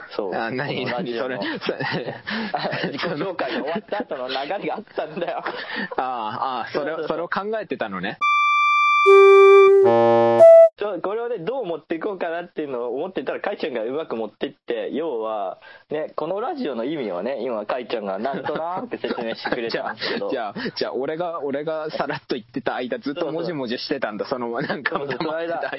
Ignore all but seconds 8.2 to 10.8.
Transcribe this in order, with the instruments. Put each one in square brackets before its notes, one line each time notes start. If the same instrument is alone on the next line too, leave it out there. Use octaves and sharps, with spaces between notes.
[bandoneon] D6
[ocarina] G4
[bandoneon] A#2
[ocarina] E5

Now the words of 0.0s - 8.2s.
そう。あ、何何それ。それ自己紹介が終わった後の流れがあったんだよ。ああ、あそれを、それを考えてたのね。